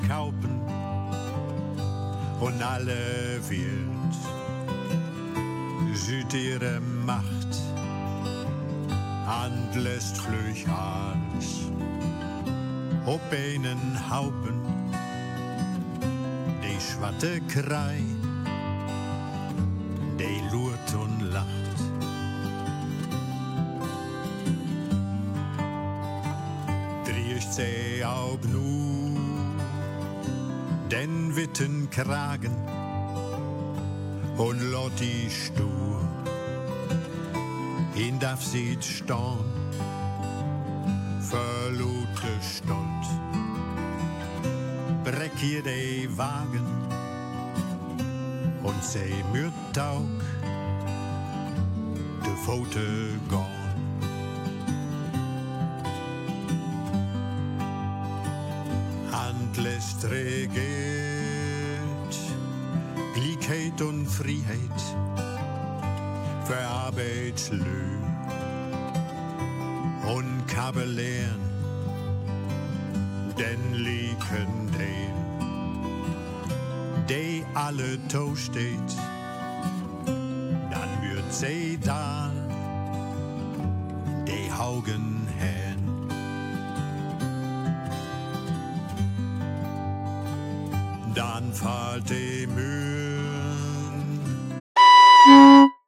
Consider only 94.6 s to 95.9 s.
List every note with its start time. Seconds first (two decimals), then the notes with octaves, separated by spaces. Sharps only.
94.78 B5
95.26 C#4